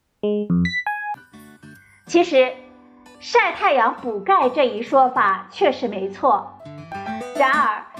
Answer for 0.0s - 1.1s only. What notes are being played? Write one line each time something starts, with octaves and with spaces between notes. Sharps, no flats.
G#3
F2
B6
G#5